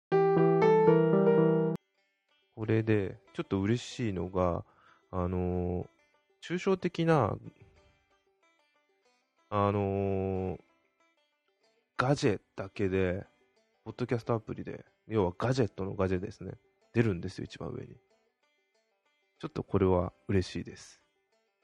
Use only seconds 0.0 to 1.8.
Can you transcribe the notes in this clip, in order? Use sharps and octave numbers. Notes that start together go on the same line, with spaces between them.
E3 G4
E3 G4
G3 A4
E3 A#4
G3
A#4
E3